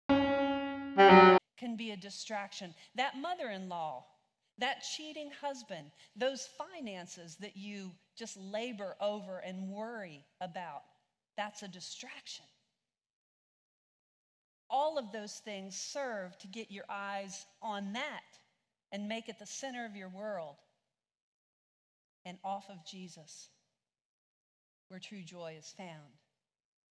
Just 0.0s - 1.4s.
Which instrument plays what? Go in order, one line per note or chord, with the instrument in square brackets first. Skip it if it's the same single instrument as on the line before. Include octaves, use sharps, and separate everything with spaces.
[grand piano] C#4
[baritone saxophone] G3
[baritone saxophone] F#3 [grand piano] F#4